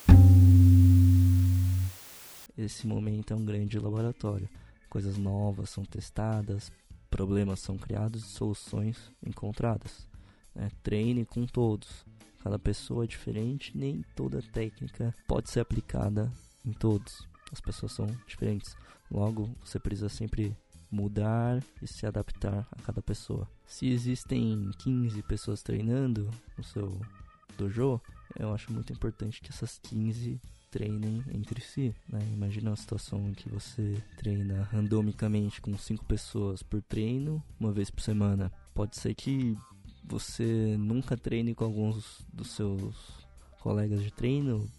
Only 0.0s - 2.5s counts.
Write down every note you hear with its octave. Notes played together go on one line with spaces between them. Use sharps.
F#2 C4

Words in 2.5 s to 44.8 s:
Esse momento é um grande laboratório. Coisas novas são testadas, problemas são criados e soluções encontradas. Né? Treine com todos. Cada pessoa é diferente, nem toda técnica pode ser aplicada em todos. As pessoas são diferentes. Logo, você precisa sempre mudar e se adaptar a cada pessoa. Se existem 15 pessoas treinando no seu dojo, eu acho muito importante que essas 15 treinem entre si. Né? Imagina uma situação em que você treina randomicamente com 5 pessoas por treino, uma vez por semana. Pode ser que você nunca treine com alguns dos seus colegas de treino